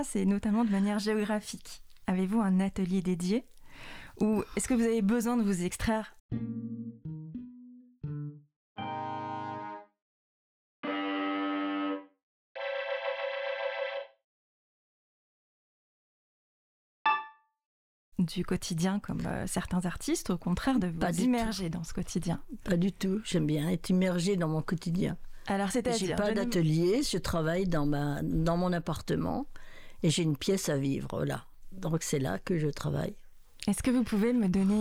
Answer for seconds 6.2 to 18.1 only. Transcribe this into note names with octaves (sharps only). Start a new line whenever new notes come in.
A#2 A3 A#3 C#4
D#3
B3
D3
G#2 C3 G#3 A#3 D#4 G5
D4 B4
C5 C#5 E5 G5 A5 B5
A5 D6 A6